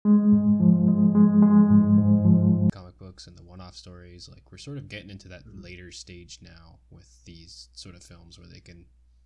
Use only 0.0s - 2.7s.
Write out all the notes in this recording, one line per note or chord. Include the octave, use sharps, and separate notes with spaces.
G#3
G#2
F3
G#3
G#3
G#3
G#2
G#2
F3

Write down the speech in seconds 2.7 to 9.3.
comic books and the one-off stories. Like we're sort of getting into that Mhm. later stage now with these sort of films where they can